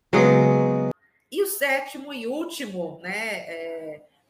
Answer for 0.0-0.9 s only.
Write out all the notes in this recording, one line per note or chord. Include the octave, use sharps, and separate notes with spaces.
C#3 F#3 G#3 B3 C4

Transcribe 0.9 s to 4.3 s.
E o sétimo e último, né, é,